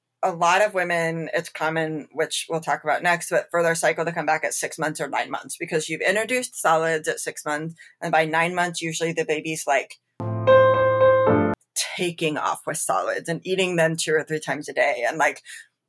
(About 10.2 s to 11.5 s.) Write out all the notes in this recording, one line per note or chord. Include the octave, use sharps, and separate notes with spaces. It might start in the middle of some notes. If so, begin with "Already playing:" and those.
Already playing: A2 F3 C4
C5
C5
C5
G2 F3 A3 D4 A4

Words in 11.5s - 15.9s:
taking off with solids and eating them two or three times a day and like